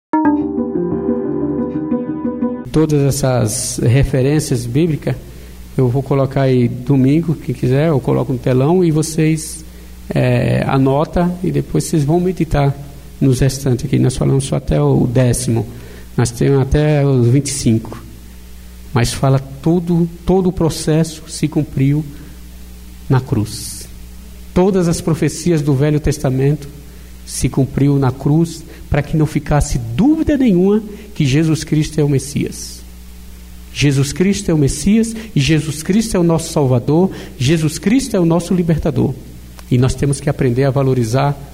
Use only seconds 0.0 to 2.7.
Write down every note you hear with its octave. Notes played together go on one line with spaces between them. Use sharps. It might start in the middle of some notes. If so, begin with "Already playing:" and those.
D#4
D#2 D4
D#2
B3
F3
D#2
B3
D3
D3
B3
D#3
B3
D#3
B3
B3